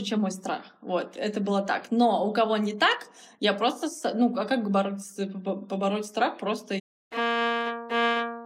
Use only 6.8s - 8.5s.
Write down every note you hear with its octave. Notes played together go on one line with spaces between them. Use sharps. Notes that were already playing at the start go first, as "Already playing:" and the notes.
A#3
A#3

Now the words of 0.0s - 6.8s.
чем мой страх. Вот, это было так. Но у кого не так, я просто, ну, а как побороть, побороть страх? Просто